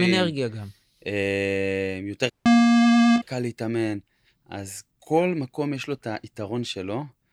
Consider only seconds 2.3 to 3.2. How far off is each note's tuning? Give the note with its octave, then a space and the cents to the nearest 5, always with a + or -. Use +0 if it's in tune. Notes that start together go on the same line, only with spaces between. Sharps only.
A#3 +15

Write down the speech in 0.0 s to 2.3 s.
פצועים, אנרגיה גם. יותר